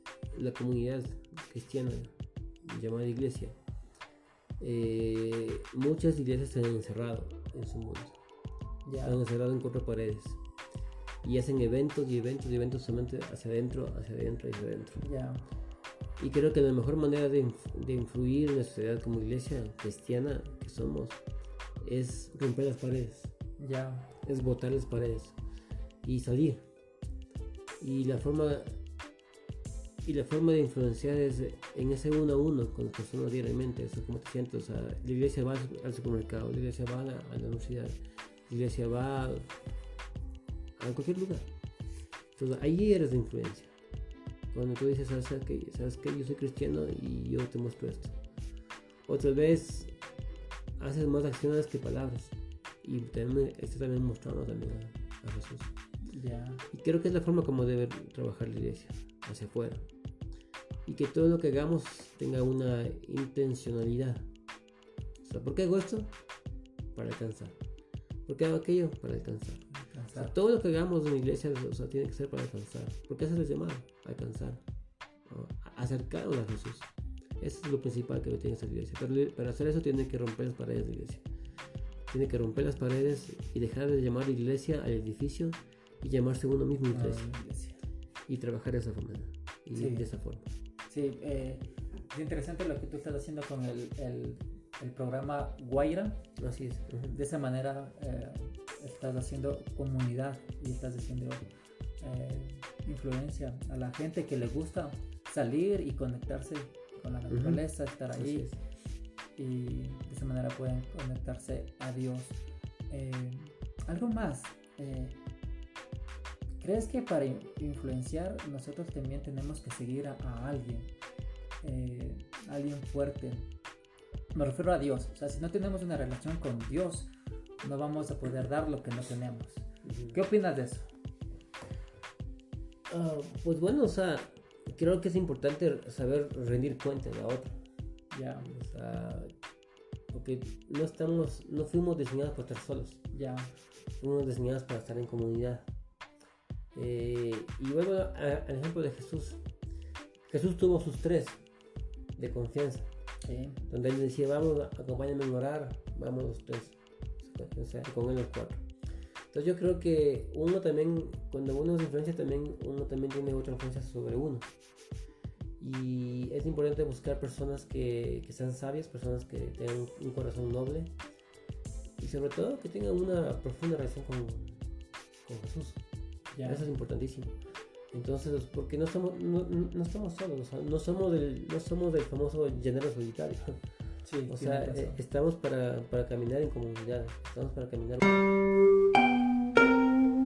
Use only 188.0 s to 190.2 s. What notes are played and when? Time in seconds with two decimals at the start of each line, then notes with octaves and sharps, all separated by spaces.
188.02 G3
188.53 G4
188.95 B3 G5
189.57 C4 A#4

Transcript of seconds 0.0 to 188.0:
la comunidad cristiana llamada iglesia, eh, muchas iglesias se han encerrado en su mundo. Ya. Se han encerrado en cuatro paredes y hacen eventos y eventos y eventos solamente hacia adentro, hacia adentro y hacia adentro. Y creo que la mejor manera de, de, influir en la sociedad como iglesia cristiana que somos es romper las paredes. Ya. Es botar las paredes y salir. Y la forma y la forma de influenciar es en ese uno a uno con las personas diariamente, eso como te sientes, o sea, la iglesia va al supermercado, la iglesia va a la, a la universidad, la iglesia va en cualquier lugar. Entonces ahí eres de influencia. Cuando tú dices, ¿sabes qué? ¿Sabes que Yo soy cristiano y yo te muestro esto. Otra vez haces más acciones que palabras. Y también, esto también mostrando también a, Jesús. Y creo que es la forma como debe trabajar la iglesia, hacia afuera. Y que todo lo que hagamos tenga una intencionalidad. O sea, ¿por qué hago esto? Para alcanzar. ¿Por qué hago aquello? Para alcanzar. Alcanzar. todo lo que hagamos en la iglesia o sea, tiene que ser para alcanzar. Porque ese es el llamado, alcanzar. ¿no? Acercarnos a Jesús. Eso es lo principal que tiene esta iglesia. Pero para hacer eso tiene que romper las paredes de la iglesia. Tiene que romper las paredes y dejar de llamar iglesia al edificio y llamarse uno mismo iglesia. Ah, iglesia. Y trabajar de esa forma. Y Sí. de esa forma. Sí, eh, es interesante lo que tú estás haciendo con el, el- el programa Guaira. Así es. Ujú. De esa manera eh, estás haciendo comunidad y estás haciendo eh, influencia a la gente que le gusta salir y conectarse con la naturaleza, estar ahí es. y de esa manera pueden conectarse a Dios. Eh, algo más, eh, ¿crees que para in- influenciar nosotros también tenemos que seguir a, a alguien? Alguien fuerte. Me refiero a Dios. O sea, si no tenemos una relación con Dios, no vamos a poder dar lo que no tenemos. ¿Qué opinas de eso? Ah, pues bueno, o sea, creo que es importante saber rendir cuenta de la otra. Ya, O sea, porque no estamos, no fuimos diseñados para estar solos, ya, fuimos diseñados para estar en comunidad. Eh, y vuelvo a- al ejemplo de Jesús. Jesús tuvo sus tres de confianza, sí, donde él decía, vamos, acompáñame en orar, vamos los tres, o sea, con él los cuatro. Entonces yo creo que uno también, cuando uno se influencia también, uno también tiene otra influencia sobre uno. Y es importante buscar personas que, que sean sabias, personas que tengan un corazón noble y sobre todo que tengan una profunda relación con, con Jesús. ya. Eso es importantísimo. Entonces, porque no estamos, no, no- no solos, no somos del, no somos del famoso llanero solitario. Sí, O sea, razón. eh, estamos para, para caminar en comunidad, estamos para caminar